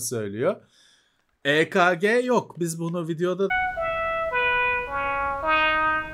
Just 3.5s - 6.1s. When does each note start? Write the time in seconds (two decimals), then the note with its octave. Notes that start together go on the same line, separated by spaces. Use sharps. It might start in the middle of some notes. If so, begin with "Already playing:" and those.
Already playing: F#5
3.77 E5
4.32 B4
4.87 C#4
5.43 D#4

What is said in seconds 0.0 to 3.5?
söylüyor. EKG yok. Biz bunu videoda